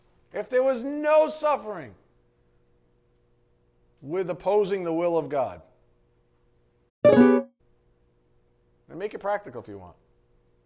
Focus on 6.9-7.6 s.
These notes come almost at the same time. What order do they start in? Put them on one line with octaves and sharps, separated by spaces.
D5 G#4 C#5 B3 G4